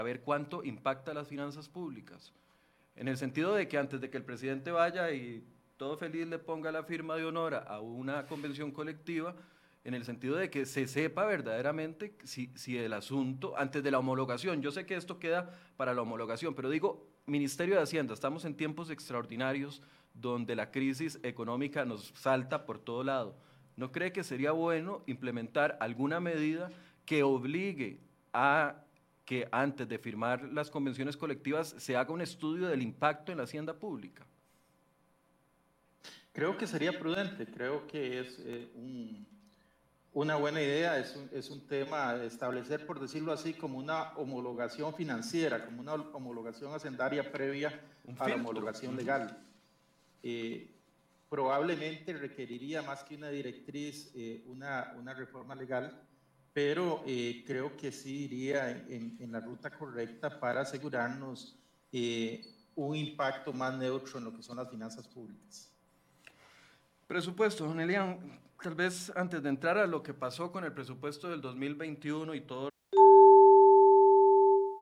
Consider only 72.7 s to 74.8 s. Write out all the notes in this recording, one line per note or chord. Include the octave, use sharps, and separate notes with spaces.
G4 A5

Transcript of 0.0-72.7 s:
ver cuánto impacta las finanzas públicas. En el sentido de que antes de que el presidente vaya y todo feliz le ponga la firma de honor a una convención colectiva, en el sentido de que se sepa verdaderamente si, si, el asunto, antes de la homologación, yo sé que esto queda para la homologación, pero digo, Ministerio de Hacienda, estamos en tiempos extraordinarios donde la crisis económica nos salta por todo lado. ¿No cree que sería bueno implementar alguna medida que obligue a que antes de firmar las convenciones colectivas se haga un estudio del impacto en la hacienda pública? Creo que sería prudente, creo que es eh, un, una buena idea, es un, es un tema establecer, por decirlo así, como una homologación financiera, como una homologación hacendaria previa a la homologación legal. Eh, probablemente requeriría más que una directriz, eh, una, una, reforma legal, pero eh, creo que sí iría en, en, la ruta correcta para asegurarnos un impacto más neutro en lo que son las finanzas públicas. Presupuesto, don Elian, tal vez antes de entrar a lo que pasó con el presupuesto del 2021 y todo